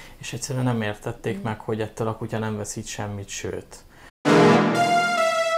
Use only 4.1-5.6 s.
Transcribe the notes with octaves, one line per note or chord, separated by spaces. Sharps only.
B2 D3 E3 G#3 A#3
F5
E5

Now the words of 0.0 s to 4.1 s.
és egyszerűen nem értették meg, hogy ettől a kutya nem veszít semmit, sőt.